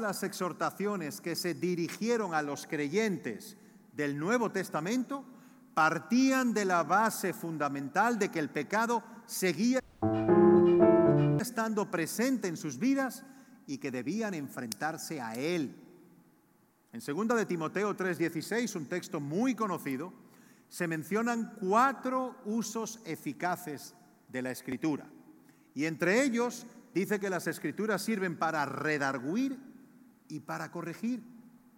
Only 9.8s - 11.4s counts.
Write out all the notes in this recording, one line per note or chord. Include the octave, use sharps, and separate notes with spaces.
A2
F3 G#3
F3
A3 E4 A4
D3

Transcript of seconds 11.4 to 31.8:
estando presente en sus vidas y que debían enfrentarse a él en 2 de Timoteo 3:16, un texto muy conocido, se mencionan cuatro usos eficaces de la escritura. Y entre ellos dice que las escrituras sirven para redarguir y para corregir.